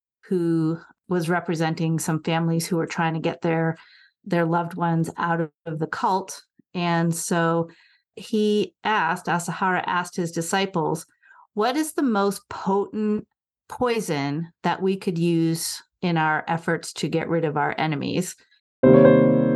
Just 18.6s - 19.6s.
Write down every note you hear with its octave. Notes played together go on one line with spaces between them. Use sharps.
C3 D#3 G3 A#3 C5
C#5
C5